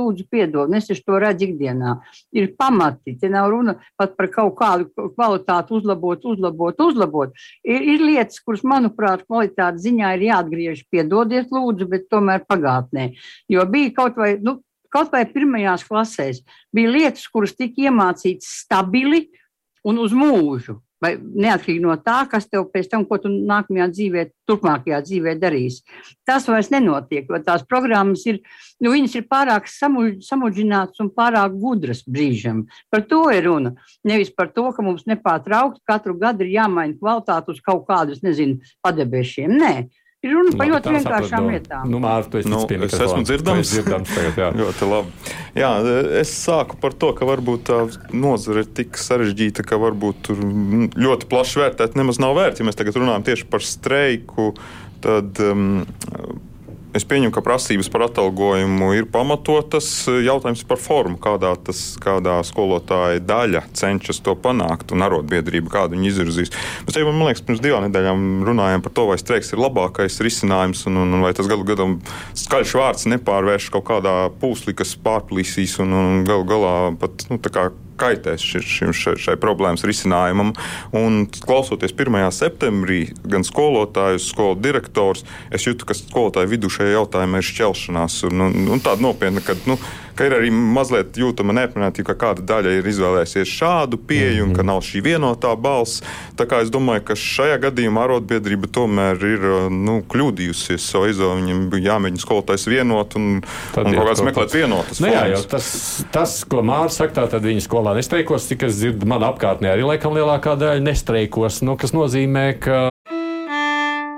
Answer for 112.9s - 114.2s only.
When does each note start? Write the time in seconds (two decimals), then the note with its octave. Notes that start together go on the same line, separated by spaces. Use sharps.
113.08 E4
113.49 D4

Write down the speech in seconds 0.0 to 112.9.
Lūdzu, piedod, es to redzu ikdienā. Ir pamati, te nav runa pat par kaut kādu kvalitāti uzlabot, uzlabot, uzlabot. Ir, ir lietas, kuras, manuprāt, kvalitātes ziņā ir jāatgriež, piedodiet, lūdzu, bet tomēr pagātnē. Jo bija kaut vai, nu, kaut vai pirmajās klasēs, bija lietas, kuras tika iemācītas stabili un uz mūžu. Vai neatkarīgi no tā, kas tev pēc tam, ko tu nākamajā dzīvē, turpmākajā dzīvē darīsi. Tas vairs nenotiek, jo tās programmas ir, nu, viņas ir pārāk samudžinātas un pārāk gudras brīžam. Par to ir runa. Nevis par to, ka mums nepārtraukti katru gadu ir jāmaina kvalitāte uz kaut kādus, nezinu, padebešiem. Nē, Ir runa par ļoti vienkāršām lietām. Nu, Mārta, tu esi nu, es esmu dzirdams. dzirdams tagad, jā. ļoti labi. Jā, es sāku par to, ka varbūt tā nozare ir tik sarežģīta, ka varbūt tur ļoti plaši vērtēt nemaz nav vērts. Ja mēs tagad runājam tieši par streiku, tad um, Es pieņemu, ka prasības par atalgojumu ir pamatotas. Jautājums par formu, kādā, tas, kādā skolotāja daļa cenšas to panākt, un arotbiedrība kādu viņi izvirzīs. Mēs jau, man liekas, pirms divām nedēļām runājām par to, vai streiks ir labākais risinājums, un, un, un vai tas galu galā skaļš vārds nepārvērš kaut kādā pūslī, kas pārplīsīs un, un galu galā pat nu, kaitēs šim, šai, šai problēmas risinājumam. Un, klausoties 1. septembrī, gan skolotājus, skolu direktors, es jūtu, ka skolotāju vidū šajā jautājumā ir šķelšanās un, un, un tāda nopietna, ka nu, ka ir arī mazliet jūtama neapmierinātība, ka kāda daļa ir izvēlējusies šādu pieeju, -hmm. ka nav šī vienotā balss. Tā kā es domāju, ka šajā gadījumā arotbiedrība tomēr ir nu, kļūdījusies savā izvēlē. Viņam bija jāmēģina skolotājs vienot un, un kaut kāds meklēt vienotas nu, jā, tas, tas, ko Mārcis saka, tad viņa skolā nestreikos, cik es dzirdu, man apkārtnē arī laikam lielākā daļa nestreikos, nu, kas nozīmē, ka.